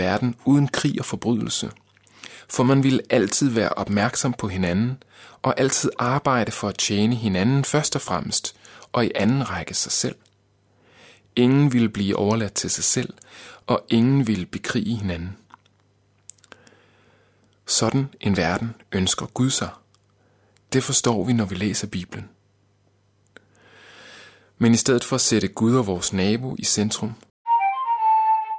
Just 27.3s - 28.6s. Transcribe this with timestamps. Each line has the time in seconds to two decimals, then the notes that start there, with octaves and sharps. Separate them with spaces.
27.47 A#5
27.59 G5
27.72 C6
27.85 A#5
27.97 A5
28.41 A5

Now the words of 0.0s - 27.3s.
verden uden krig og forbrydelse, for man ville altid være opmærksom på hinanden og altid arbejde for at tjene hinanden først og fremmest, og i anden række sig selv. Ingen ville blive overladt til sig selv, og ingen ville bekrige hinanden. Sådan en verden ønsker Gud sig. Det forstår vi, når vi læser Bibelen. Men i stedet for at sætte Gud og vores nabo i centrum,